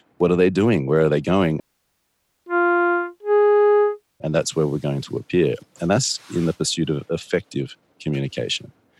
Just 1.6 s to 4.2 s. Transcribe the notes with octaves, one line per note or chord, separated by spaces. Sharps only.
F4
G#4